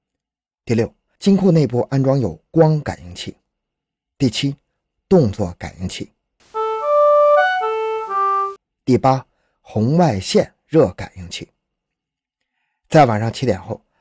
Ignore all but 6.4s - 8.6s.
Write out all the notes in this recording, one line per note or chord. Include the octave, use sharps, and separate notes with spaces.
A4
D5
F#5
A4
G4